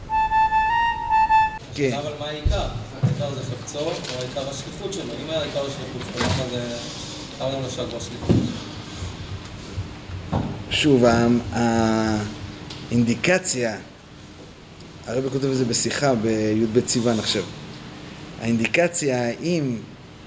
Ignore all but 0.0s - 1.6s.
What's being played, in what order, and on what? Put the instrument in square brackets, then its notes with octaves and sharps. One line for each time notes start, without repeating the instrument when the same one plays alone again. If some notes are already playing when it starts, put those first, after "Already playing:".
[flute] A5
A5
A5
A#5
A5
A5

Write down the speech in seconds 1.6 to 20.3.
כן. אבל מה העיקר? העיקר זה חפצו, או העיקר השליחות שלו? אם היה העיקר השליחות שלו, למה זה... למה לא נשאר בשליחות? שוב, האינדיקציה, הרב כותב את זה בשיחה בי"ב סיוון עכשיו. האינדיקציה האם,